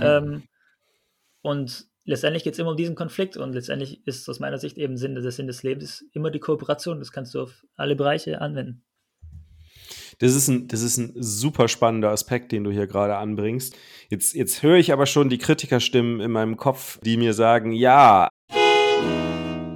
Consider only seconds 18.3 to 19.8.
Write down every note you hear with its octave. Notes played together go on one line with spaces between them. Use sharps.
F4 G#4 B4
E2 D#4